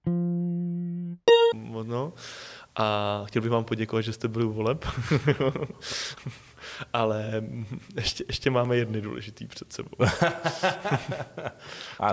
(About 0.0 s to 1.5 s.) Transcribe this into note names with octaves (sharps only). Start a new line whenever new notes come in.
F3
A#4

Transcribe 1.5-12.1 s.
no, a chtěl bych vám poděkovat, že jste byli u voleb. Ale ještě, ještě máme jedny důležitý před sebou. ano.